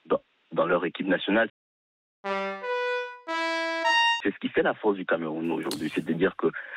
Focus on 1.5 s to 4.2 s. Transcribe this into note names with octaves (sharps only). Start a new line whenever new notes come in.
G3
B4
E4
A#5